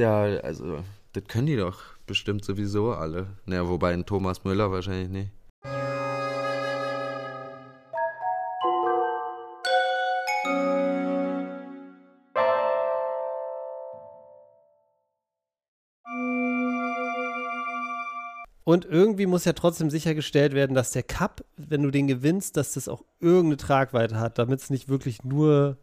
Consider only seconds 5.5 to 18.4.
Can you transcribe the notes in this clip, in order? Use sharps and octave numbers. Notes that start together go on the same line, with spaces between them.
C3 C#4 G#4
E5 A#5 G#6
F#5 A#5
F4 B4 F#5 A5 C6 F#7
A#4 F#5 A5 D6 G6
C5 F#5 F#6
G#5 C#7
F#3 B3 C#4 D#6
C5 D5 E5 A5 A#5
B3 F5 D6